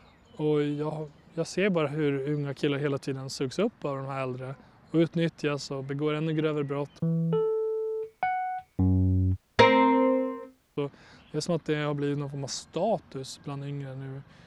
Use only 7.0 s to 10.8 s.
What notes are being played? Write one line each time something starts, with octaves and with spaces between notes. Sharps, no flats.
E3
A4
F#5
F#2
C4 A#4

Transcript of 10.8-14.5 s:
Och det är som att det har blivit någon form av status bland yngre nu